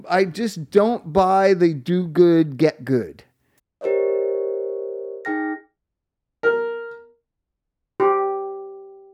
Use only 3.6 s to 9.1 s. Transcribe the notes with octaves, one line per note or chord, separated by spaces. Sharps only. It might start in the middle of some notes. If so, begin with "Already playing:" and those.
G4 A#4 C5 C#5 D#5
D#4 G#4 G5 F6 A#6
A#4
G4